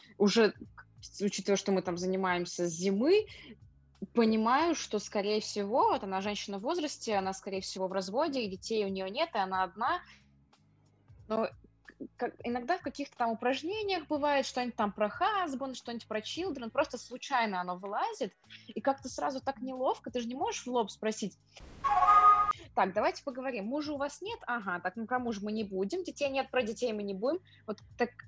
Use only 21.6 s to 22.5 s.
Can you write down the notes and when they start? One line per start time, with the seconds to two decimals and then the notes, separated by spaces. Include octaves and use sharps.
21.84 C#6
21.90 G#5
21.95 F#5
22.01 C#6
22.06 D#6